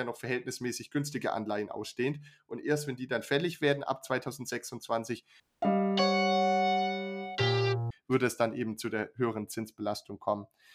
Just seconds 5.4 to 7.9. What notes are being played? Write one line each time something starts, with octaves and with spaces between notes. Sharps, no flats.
G3 D#5 F5
C#5 F#5 C#7
A#2 G4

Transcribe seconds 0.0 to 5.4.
noch verhältnismäßig günstige Anleihen ausstehend und erst wenn die dann fällig werden ab 2026